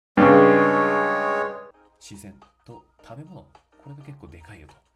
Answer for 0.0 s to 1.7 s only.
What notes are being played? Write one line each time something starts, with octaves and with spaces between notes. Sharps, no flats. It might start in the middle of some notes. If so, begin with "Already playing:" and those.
G2 C#3 G#3 C#5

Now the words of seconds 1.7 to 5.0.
自然と食べ物これが結構でかいよ